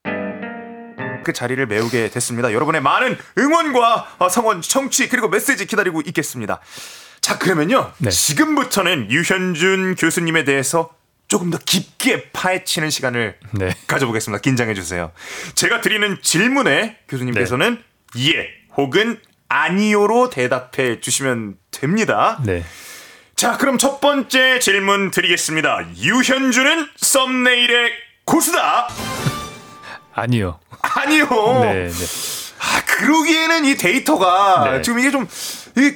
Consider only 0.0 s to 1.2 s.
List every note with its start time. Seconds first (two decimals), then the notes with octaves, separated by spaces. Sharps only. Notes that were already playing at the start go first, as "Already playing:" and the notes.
0.05 G2 G3 A3 B3 D#5 G#5
0.42 A#3
0.98 A#1 C3 G#3 A5